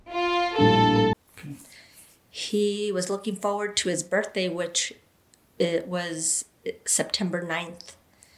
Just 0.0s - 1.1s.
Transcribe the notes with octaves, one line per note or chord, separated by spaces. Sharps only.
F4
A#1 A2 G3 D4 A4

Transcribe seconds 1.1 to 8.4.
Okay. He was looking forward to his birthday, which it was September 9th.